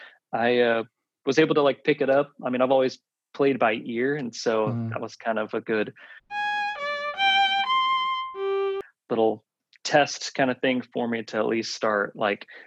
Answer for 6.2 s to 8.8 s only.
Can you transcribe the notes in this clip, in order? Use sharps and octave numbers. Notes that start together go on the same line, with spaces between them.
G#5
D5
G5
C6
G4